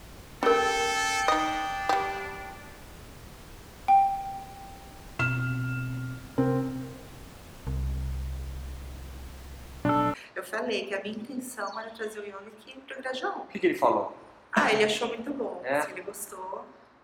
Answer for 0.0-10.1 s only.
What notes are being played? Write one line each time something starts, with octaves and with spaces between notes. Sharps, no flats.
G3 A3 C#4 A4 A#4 G5
D4 D#4 D#5
G3 G4
G5
B2 C4 F6 E7
C3 C4 A#4
C2
B1 D4 A4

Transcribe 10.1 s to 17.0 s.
eu falei que a minha intenção era trazer o yoga aqui para o Grajaú. O que, que ele falou? Ah, ele achou muito bom, É? assim, ele gostou,